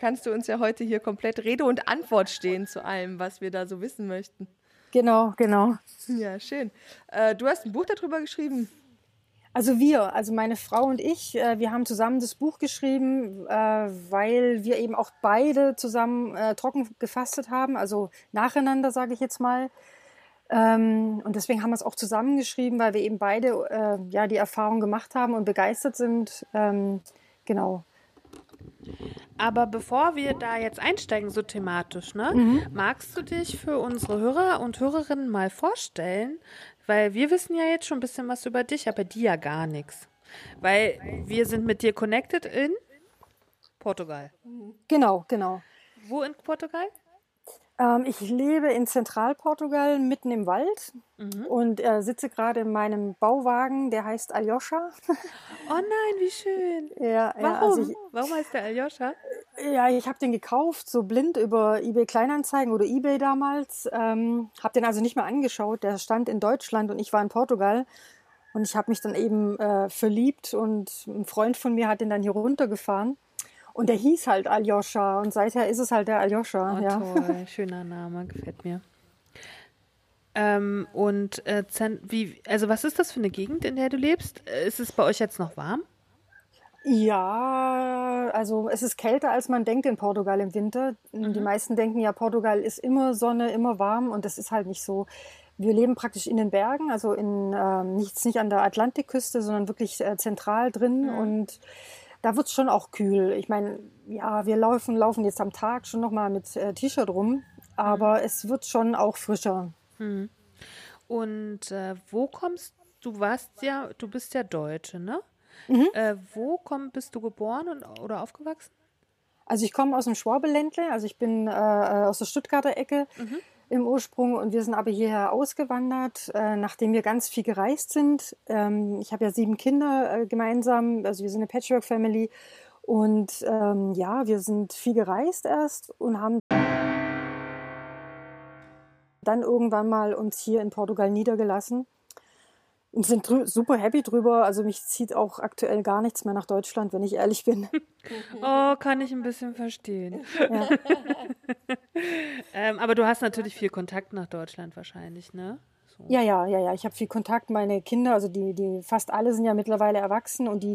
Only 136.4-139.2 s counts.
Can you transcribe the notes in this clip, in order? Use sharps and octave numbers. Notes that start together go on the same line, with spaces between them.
C#2 G#2 C3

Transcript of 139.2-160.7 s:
dann irgendwann mal uns hier in Portugal niedergelassen und sind super happy drüber. Also mich zieht auch aktuell gar nichts mehr nach Deutschland, wenn ich ehrlich bin. Oh, kann ich ein bisschen verstehen. ähm, aber du hast natürlich viel Kontakt nach Deutschland wahrscheinlich, ne? Ja, ja, ja, ja. Ich habe viel Kontakt. Meine Kinder, also die, die fast alle sind ja mittlerweile erwachsen und die